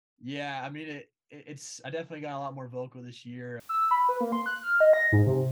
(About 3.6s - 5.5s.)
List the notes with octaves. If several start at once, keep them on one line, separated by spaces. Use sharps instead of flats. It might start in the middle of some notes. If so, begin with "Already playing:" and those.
E6
B5
B4
A#3
C6
F#6
F6
D#5
A#6
G#2
C3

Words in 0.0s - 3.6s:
Yeah, I mean it it's I definitely got a lot more vocal this year.